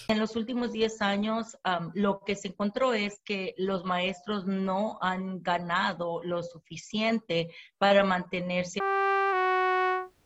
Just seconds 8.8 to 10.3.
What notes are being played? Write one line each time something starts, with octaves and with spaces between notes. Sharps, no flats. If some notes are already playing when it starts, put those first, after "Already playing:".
Already playing: G4
F#4